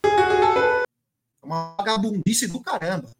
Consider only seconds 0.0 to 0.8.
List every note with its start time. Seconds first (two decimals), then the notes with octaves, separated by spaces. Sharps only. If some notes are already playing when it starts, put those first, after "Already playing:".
0.04 G#4
0.18 F#4
0.30 G#4
0.42 A4
0.56 B4